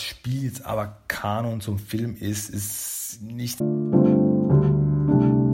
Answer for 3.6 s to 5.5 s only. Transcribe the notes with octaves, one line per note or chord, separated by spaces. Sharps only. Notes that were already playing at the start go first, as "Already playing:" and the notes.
Already playing: D3 A3 F4 D5
G2 D3 A3 C4 F4
D2 D3 G3
C2 C3 A3 D4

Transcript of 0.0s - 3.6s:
Spiel jetzt aber Kanon zum Film ist, ist nicht